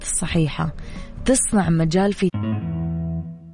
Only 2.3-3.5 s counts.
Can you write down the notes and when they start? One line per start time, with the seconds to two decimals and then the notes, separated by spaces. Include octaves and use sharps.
2.34 G#2
2.43 A2
2.52 G#2
2.61 E2